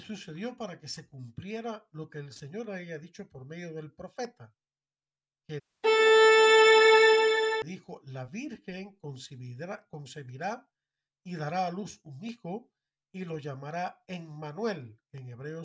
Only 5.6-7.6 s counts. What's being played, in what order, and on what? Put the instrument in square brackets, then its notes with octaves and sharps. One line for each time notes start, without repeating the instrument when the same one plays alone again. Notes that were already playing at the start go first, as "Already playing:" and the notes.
[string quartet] A4 A6